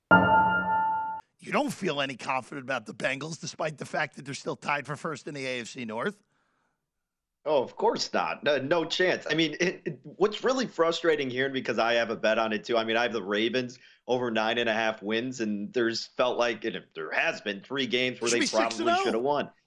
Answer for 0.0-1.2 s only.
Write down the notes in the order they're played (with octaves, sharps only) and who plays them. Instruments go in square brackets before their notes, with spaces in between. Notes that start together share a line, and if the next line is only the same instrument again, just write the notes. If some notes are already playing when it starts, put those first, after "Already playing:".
[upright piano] A5 F6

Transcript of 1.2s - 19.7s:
you don't feel any confident about the Bengals, despite the fact that they're still tied for first in the AFC North. Oh, of course not. No, no chance. I mean, it, it, what's really frustrating here, and because I have a bet on it too. I mean, I have the Ravens over nine and a half wins, and there's felt like it, there has been three games where they probably should have won.